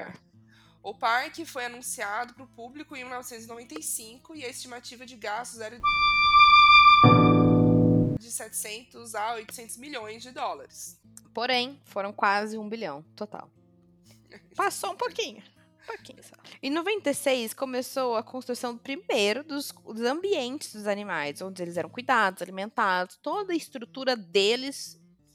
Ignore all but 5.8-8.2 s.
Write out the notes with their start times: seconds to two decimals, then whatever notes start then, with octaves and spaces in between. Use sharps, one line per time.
5.84 D6
7.04 A1 B2 D3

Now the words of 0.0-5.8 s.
melhor. O parque foi anunciado para o público em 1995 e a estimativa de gastos era